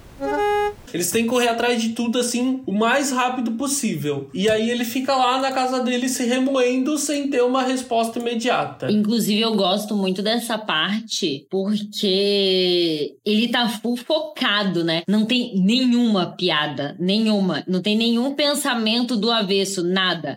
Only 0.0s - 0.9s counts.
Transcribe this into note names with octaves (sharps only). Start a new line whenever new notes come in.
C#4
G#4
D4
G#4